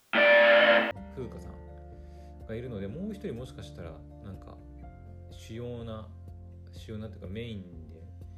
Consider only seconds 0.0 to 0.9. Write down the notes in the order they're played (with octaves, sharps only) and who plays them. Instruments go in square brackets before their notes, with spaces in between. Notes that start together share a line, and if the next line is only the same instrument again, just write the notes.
[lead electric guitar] A2 D5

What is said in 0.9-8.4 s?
風花さん。がいるのでもう一人もしかしたらなんか主要な主要なというかメインで